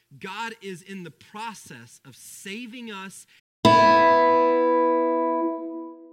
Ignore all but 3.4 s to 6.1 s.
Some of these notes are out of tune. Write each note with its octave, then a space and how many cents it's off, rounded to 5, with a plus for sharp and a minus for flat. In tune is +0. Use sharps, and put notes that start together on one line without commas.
B3 +5 E4 +0